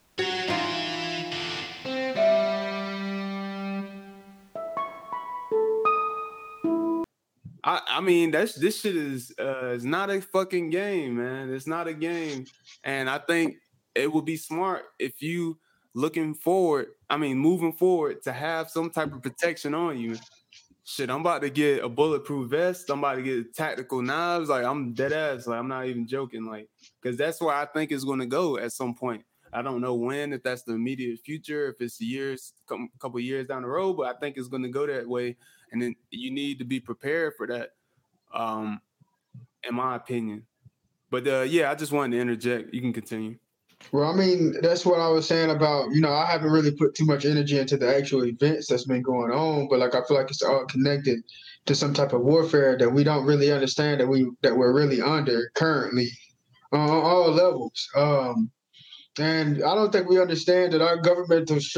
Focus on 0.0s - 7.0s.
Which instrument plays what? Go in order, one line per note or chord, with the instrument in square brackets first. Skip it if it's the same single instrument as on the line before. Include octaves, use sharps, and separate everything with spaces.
[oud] F#4 [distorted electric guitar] C#5 A#5
[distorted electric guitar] E3 [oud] D#4 F4
[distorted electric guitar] E2 D3
[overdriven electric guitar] C4
[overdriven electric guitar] G3 [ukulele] D5 E5 F#5
[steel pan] E5
C#6
B5
A4
D#6
E4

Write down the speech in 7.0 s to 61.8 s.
I I mean that's this shit is uh is not a fucking game, man. It's not a game, and I think it would be smart if you looking forward. I mean, moving forward to have some type of protection on you shit, I'm about to get a bulletproof vest. I'm about to get tactical knives. Like I'm dead ass. Like I'm not even joking. Like because that's where I think it's to go at some point. I don't know when, if that's the immediate future, if it's years, couple years down the road, but I think it's going to go that way. And then you need to be prepared for that, um, in my opinion. But uh, yeah, I just wanted to interject. You can continue. Well, I mean, that's what I was saying about, you know, I haven't really put too much energy into the actual events that's been going on, but like I feel like it's all connected to some type of warfare that we don't really understand that we that we're really under currently on all levels. Um, and I don't think we understand that our governmental